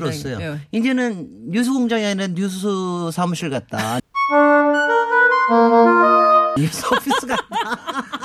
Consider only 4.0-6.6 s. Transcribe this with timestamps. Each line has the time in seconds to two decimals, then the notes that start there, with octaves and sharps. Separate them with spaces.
4.15 C#6
4.31 D4
4.73 F#6
4.89 A#4
5.11 B4
5.31 C6
5.50 A#3
5.70 A#3
5.84 F4
6.02 D#5